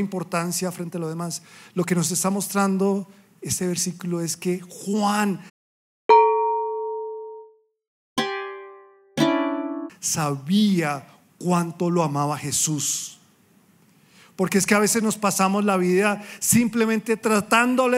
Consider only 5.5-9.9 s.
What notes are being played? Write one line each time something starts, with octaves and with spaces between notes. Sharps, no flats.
A4 A#5
G4 D5 G#5 C6
C#4 D4 E4 D5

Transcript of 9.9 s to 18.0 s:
sabía cuánto lo amaba Jesús. Porque es que a veces nos pasamos la vida simplemente tratándole